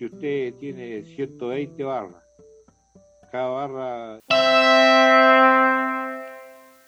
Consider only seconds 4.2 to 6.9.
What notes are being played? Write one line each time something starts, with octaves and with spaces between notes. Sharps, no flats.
C4 E5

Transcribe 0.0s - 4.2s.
usted tiene 120 barras, cada barra